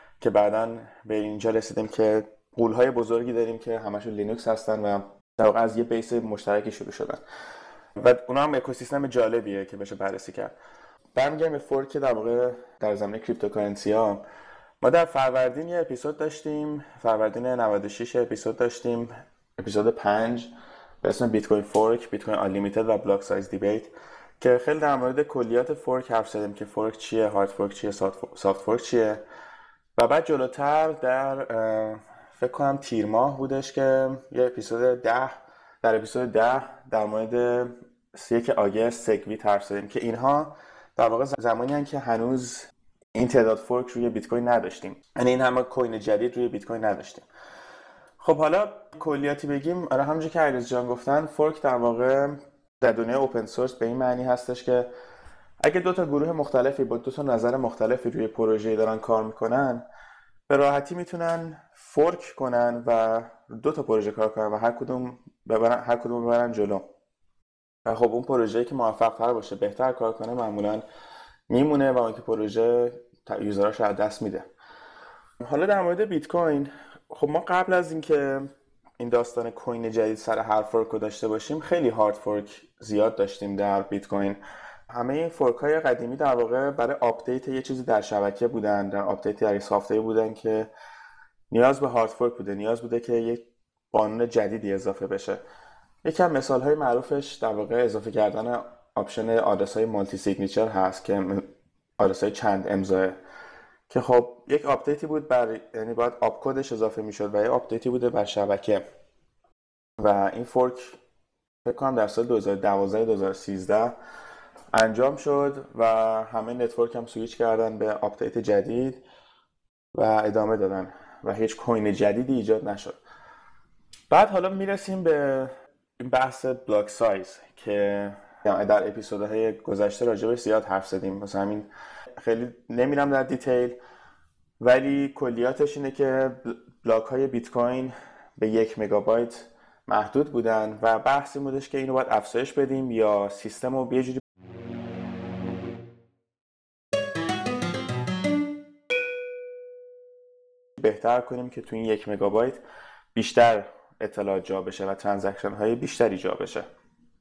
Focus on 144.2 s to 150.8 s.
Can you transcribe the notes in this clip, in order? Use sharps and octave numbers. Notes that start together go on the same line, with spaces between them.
F#2 A#2
C#5
E3
F#4
B3
F3
C4
B2
F#3
D4
B4 D7 D#7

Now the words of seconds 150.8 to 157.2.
بهتر کنیم که تو این یک مگابایت بیشتر اطلاعات جا بشه و transaction های بیشتری جا بشه.